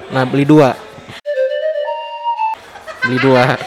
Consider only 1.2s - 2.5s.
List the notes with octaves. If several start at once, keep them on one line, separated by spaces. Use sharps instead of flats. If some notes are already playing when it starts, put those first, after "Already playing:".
D5
C5
D5
D#5
D5
A#5
A5